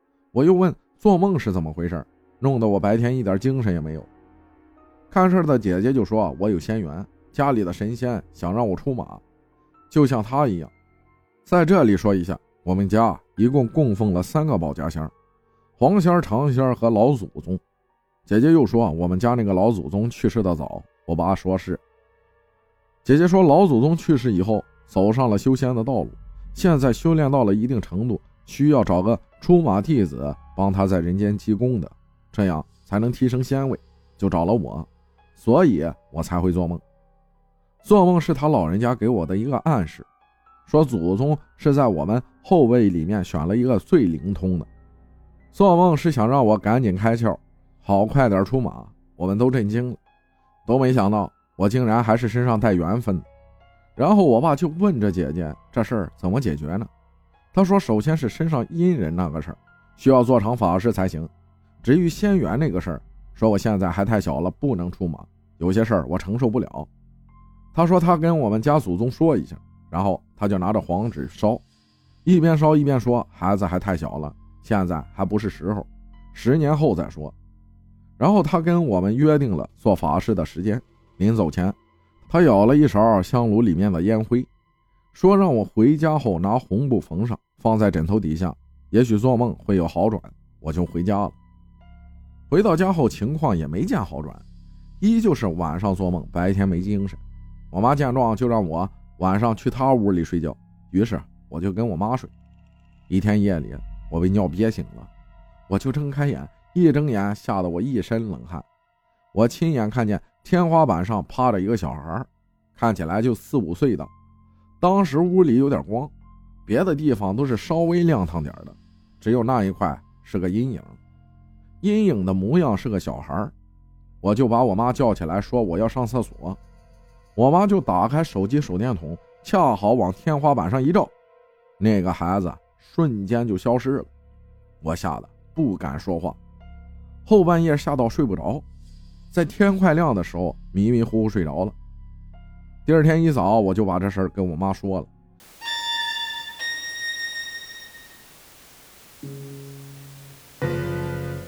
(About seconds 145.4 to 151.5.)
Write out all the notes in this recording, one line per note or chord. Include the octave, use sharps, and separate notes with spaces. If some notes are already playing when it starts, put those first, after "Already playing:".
A#5 A6
A#6
C#3
F#1 F3 B4 A#6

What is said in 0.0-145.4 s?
我又问做梦是怎么回事，弄得我白天一点精神也没有。看事的姐姐就说：“我有仙缘，家里的神仙想让我出马，就像他一样。”在这里说一下，我们家一共供奉了三个保家仙黄仙、长仙和老祖宗。姐姐又说：“我们家那个老祖宗去世的早。”我爸说是。姐姐说：“老祖宗去世以后，走上了修仙的道路，现在修炼到了一定程度，需要找个出马弟子帮他在人间积功德，这样才能提升仙位，就找了我。”所以我才会做梦，做梦是他老人家给我的一个暗示，说祖宗是在我们后辈里面选了一个最灵通的。做梦是想让我赶紧开窍，好快点出马。我们都震惊了，都没想到我竟然还是身上带缘分。然后我爸就问这姐姐这事儿怎么解决呢？他说首先是身上阴人那个事儿，需要做成法事才行。至于仙缘那个事儿，说我现在还太小了，不能出马。有些事儿我承受不了，他说他跟我们家祖宗说一下，然后他就拿着黄纸烧，一边烧一边说孩子还太小了，现在还不是时候，十年后再说。然后他跟我们约定了做法事的时间，临走前，他舀了一勺香炉里面的烟灰，说让我回家后拿红布缝上，放在枕头底下，也许做梦会有好转。我就回家了。回到家后，情况也没见好转。依旧是晚上做梦，白天没精神。我妈见状就让我晚上去她屋里睡觉，于是我就跟我妈睡。一天夜里，我被尿憋醒了，我就睁开眼，一睁眼吓得我一身冷汗。我亲眼看见天花板上趴着一个小孩，看起来就四五岁的。当时屋里有点光，别的地方都是稍微亮堂点的，只有那一块是个阴影。阴影的模样是个小孩。我就把我妈叫起来，说我要上厕所。我妈就打开手机手电筒，恰好往天花板上一照，那个孩子瞬间就消失了。我吓得不敢说话，后半夜吓到睡不着，在天快亮的时候迷迷糊糊睡着了。第二天一早，我就把这事儿跟我妈说了，